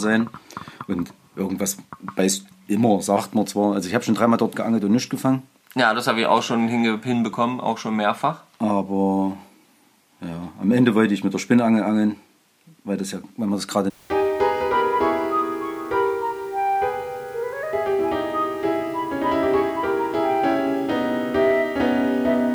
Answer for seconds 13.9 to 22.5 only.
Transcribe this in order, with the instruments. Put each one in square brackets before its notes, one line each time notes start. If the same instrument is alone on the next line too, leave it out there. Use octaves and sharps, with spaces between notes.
[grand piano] D#4 G4 [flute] G#5
[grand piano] G#4 B4 [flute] A#5
[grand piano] B4
[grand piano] G4 A#4 [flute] B5
[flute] B5
[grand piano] E4 G#4 [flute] C#6
[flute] D#6
C#6
[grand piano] G4 A#4 [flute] B5
[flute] A#5
G5
[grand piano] G#4 B4
[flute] A#4
B4
C#5
D#5
[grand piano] G#4 [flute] E5
[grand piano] G4
[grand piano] E4 [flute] G#5
[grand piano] D#4 G4
[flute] D#6
[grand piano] E4 G#4
[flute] B5
[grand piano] C#4
[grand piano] D#4 [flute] B5
[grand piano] E4
G4
[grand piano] E4 G#4 [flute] C#6
[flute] B5
[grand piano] G4 A#4
[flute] A#5
[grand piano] E4 G#4
[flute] G5
[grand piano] C#4 E4
B3 D#4
[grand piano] D#4 G4 [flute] E5
[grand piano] C#4
B3 D#4
[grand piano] B3 D#4 [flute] E5